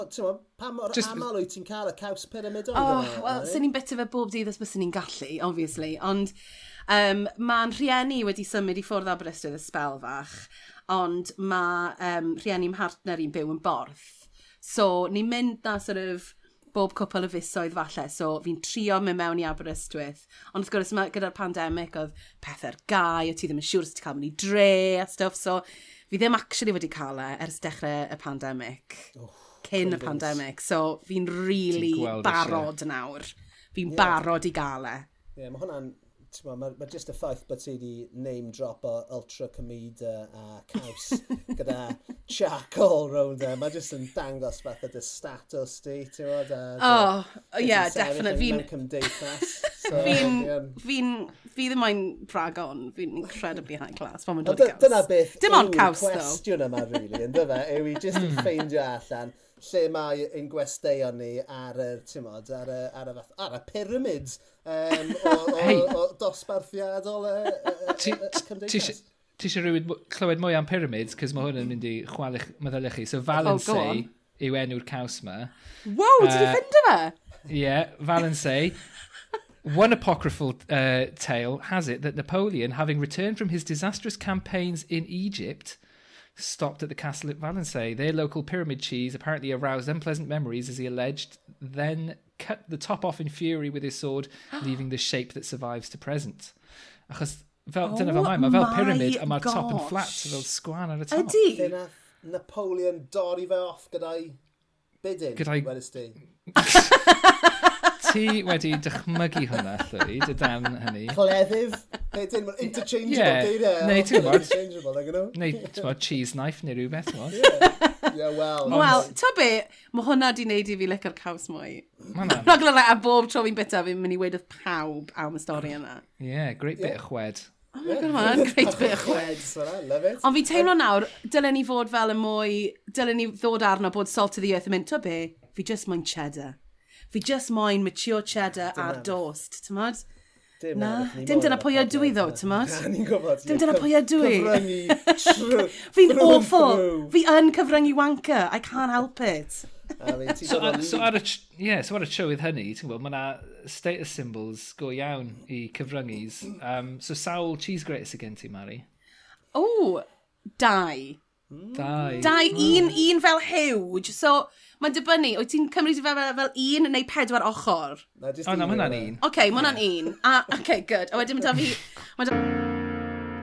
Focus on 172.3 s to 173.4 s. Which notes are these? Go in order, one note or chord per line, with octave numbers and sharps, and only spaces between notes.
F2 D3 A#3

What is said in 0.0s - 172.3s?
ti'n mwyn, pa mor just... aml wyt ti'n cael y caws pyramid o'n oh, Wel, sy'n ni'n beti fe bob dydd os bys ni'n gallu, obviously, ond um, mae'n rhieni wedi symud i ffwrdd Aberystwyth y spel fach, ond mae um, rhieni'n partner i'n byw yn borth. So, ni'n mynd na sort of bob cwpl o fusoedd falle, so fi'n trio mynd mewn i Aberystwyth. Ond wrth gwrs, gyda'r pandemig, oedd pethau'r gau, o ti ddim yn siŵr os ti'n cael mynd i dre a stuff, so fi ddim actually wedi cael e ers dechrau y pandemig. Oh, cyn y pandemig, so fi'n really barod nawr. Fi'n yeah. barod i gael e. Ie, yeah, mae hwnna'n mae ma, ma just y ffaith bod ti wedi name drop o Ultra Comida a Caws gyda charcoal round e. Mae just yn dangos fath o dy status di, ti'n bod? Oh, ie, definite. Fi'n... Mewn cymdeithas. So, fi'n, fi'n, fi ddim moyn pragon, fi'n incredibly high class pan mae'n dod i caws. Dyna beth Dim ond caws, though. cwestiwn yma, really, yn dyfa, yw i jyst i ffeindio allan lle mae ein gwesteion ni ar y, ti'n modd, ar y, ar y, fath, ar y pyramid um, o, o, hey. o, dosbarthiadol y, y, y cymdeithas. Ti eisiau rhywun clywed mwy am pyramids, cos mae hwn yn mynd i chwalu'ch meddyliau chi. So oh, Valencey oh, yw enw'r caws ma. Wow, uh, ti wedi ffeindio fe? Ie, yeah, Valencey. One apocryphal uh, tale has it that Napoleon, having returned from his disastrous campaigns in Egypt, stopped at the castle at Valensay. Their local pyramid cheese apparently aroused unpleasant memories, as he alleged, then cut the top off in fury with his sword, leaving the shape that survives to present. Achos, fel, Oh dyna fel mae, mae fel my pyramid, a mae'r top yn flat, so fel sgwan ar y top. Lle Ydy. nath Napoleon dorri fe off gyda'i bydyn, Gyda'i- wedys ti. ti wedi dychmygu hwnna, Llywyd, y dan hynny. Cleddyf? Neu dim, interchangeable yeah. geiriau. Neu ti'n bod... Interchangeable, like, you Neu, ti'n bod, cheese knife neu rhywbeth, ti'n bod. Yeah, yeah well. Wel, ta be, mae hwnna di wneud i fi licio'r caws mwy. Mae'n glyfau a bob tro fi'n bita, fi'n mynd i weid wrth pawb am y stori yna. Yeah, great bit yeah. o chwed. Oh my god, mae'n great bit of chwed. Ond fi'n teimlo nawr, dylen ni fod fel y mwy, dylen ni ddod arno bod salt of the earth yn mynd, ta be, fi just moyn cheddar fi just moyn mature cheddar Dyna. ar dost, tymod? Dim Na, dim dyna pwy ydw i ddo, tymod? Ni'n gwybod. Dim dyna pwy ydw i. Fi'n awful. Fi yn cyfryngu wanker. I can't help it. so, uh, so, ar y, yeah, so ar y trywydd hynny, ti'n gwybod, mae yna status symbols go iawn i cyfryngis. Um, so sawl cheese grater sy'n gen ti, Mari? O, dau. Dau. Dau, hmm. un, un fel huge. So, mae'n dibynnu, wyt ti'n cymryd fel, fel, fel un neu pedwar ochr? Na, just oh, na, mae hwnna'n un. Oce, okay, mae hwnna'n un. A, oce, okay, good. A wedyn mae da fi, mae